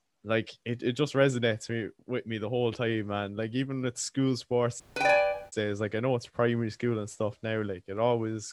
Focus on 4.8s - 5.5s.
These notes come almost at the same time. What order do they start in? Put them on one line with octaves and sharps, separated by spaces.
B4 G5 D5 G#5